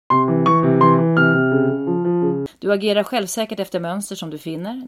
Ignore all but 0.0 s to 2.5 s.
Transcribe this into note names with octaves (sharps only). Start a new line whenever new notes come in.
C3 C6
E3
E3 C#6
C3
E3 C6
E3
C3 F6
C3
C#3
C#3
F3
F3
C#3